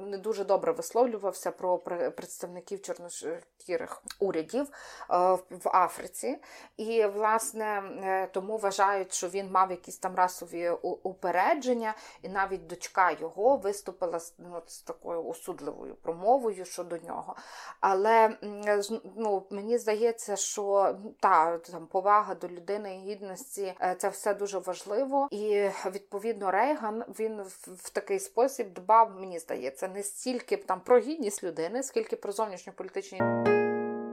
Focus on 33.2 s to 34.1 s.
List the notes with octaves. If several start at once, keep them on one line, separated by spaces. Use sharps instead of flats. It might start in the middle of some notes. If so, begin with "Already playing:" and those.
Already playing: A#2 G#3 A#4
G#4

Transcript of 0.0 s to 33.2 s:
не дуже добре висловлювався про представників чорношкірих урядів е, в Африці, і власне е, тому вважають, що він мав якісь там расові упередження, і навіть дочка його виступила ну, з такою осудливою промовою щодо нього. Але ну, мені здається, що та там повага до людини і гідності е, це все дуже важливо. І відповідно Рейган він в такий спосіб дбав, мені здається, не стільки там про гідність людини, скільки про зовнішньополітичний